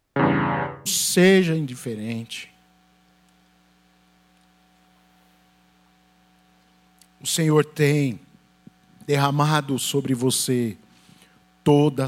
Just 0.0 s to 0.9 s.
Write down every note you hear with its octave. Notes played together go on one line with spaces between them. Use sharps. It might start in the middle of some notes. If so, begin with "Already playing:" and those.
E2 G2 C#3